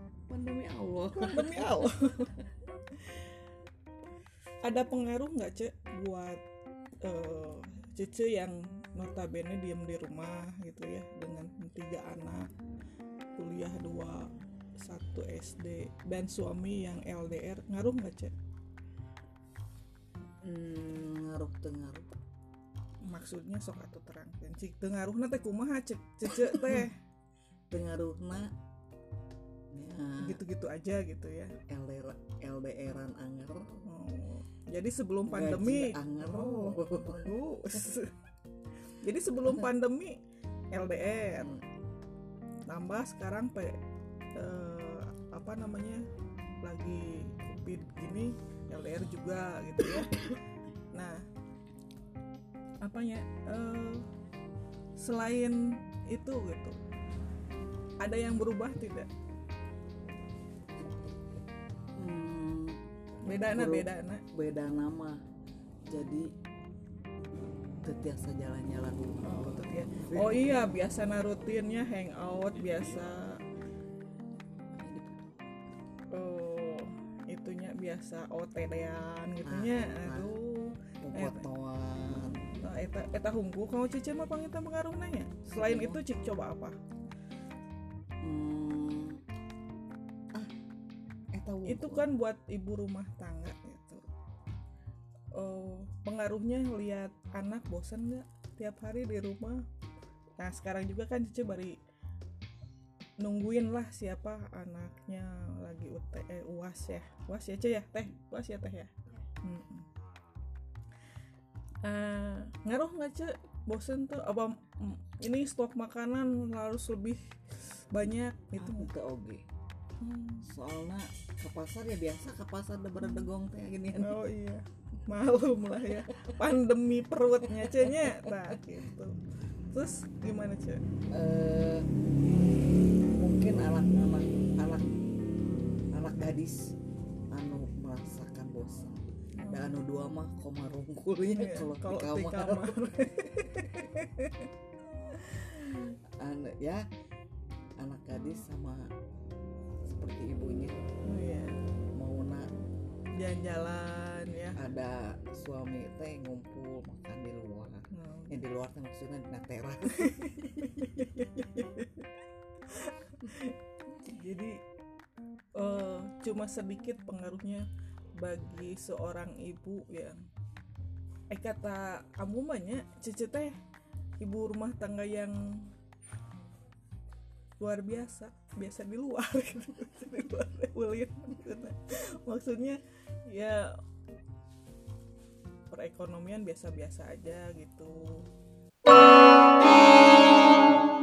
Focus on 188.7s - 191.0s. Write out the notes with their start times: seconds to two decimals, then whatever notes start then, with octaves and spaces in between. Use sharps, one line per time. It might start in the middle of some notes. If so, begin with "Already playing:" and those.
188.87 B3 C#4 B4 D5 C#6 E6
189.61 G#3 D4 D#4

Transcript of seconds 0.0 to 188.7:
Pandemi Allah. Demi Allah. Ada pengaruh nggak cek buat eh, cece yang notabene diem di rumah gitu ya dengan tiga anak kuliah dua satu SD dan suami yang LDR ngaruh nggak cek? Hmm, ngaruh teu ngaruh maksudnya sok atau terang. Cik teu ngaruhna teh kumaha cek cece teh. Teu ngaruhna ya, gitu-gitu aja gitu ya. LDR LDRan anger. Oh, jadi sebelum pandemi gaji anger. Oh. Jadi sebelum pandemi LDR, tambah sekarang pe eh, apa namanya lagi covid gini LDR juga gitu ya. Nah, apanya eh, selain itu gitu, ada yang berubah tidak? hmm, Beda na beda na. beda nama jadi tetiasa jalan-jalan dulu Oh, oh iya biasa rutinnya hangout biasa oh itunya biasa OTD-an gitunya Ah, ah. aduh Nah, eta eta hungku kamu cici mah pangita pengaruh nanya selain itu cik coba apa? Hmm, ah eta itu kan buat ibu rumah tangga gitu. Oh pengaruhnya lihat anak bosan nggak tiap hari di rumah? Nah sekarang juga kan cici bari nungguin lah siapa anaknya lagi UT, eh, uas ya. Uas ya Ce, ya? Teh uas ya teh ya? Mm-mm. Eh, ngaruh nggak cek bosen tuh apa mm, ini stok makanan harus lebih banyak itu itu ke oge Hmm. soalnya ke pasar ya biasa ke pasar udah berdegong teh gini Oh iya, malum lah ya. Pandemi perutnya cenya, nah gitu. Terus gimana cek? Eh, mungkin anak anak anak anak gadis anu merasakan bosan dan anu dua mah koma rungkulnya kalau di kamar, Anu, ya anak gadis sama seperti ibunya. Oh iya, mau jalan-jalan ya. ada suami teh ngumpul makan di luar. Oh, yang di luar teh maksudnya di teras. Jadi eh, cuma sedikit pengaruhnya bagi seorang ibu yang eh kata kamu banyak cece teh ibu rumah tangga yang luar biasa biasa di luar gitu. di luar gitu. maksudnya ya perekonomian biasa-biasa aja gitu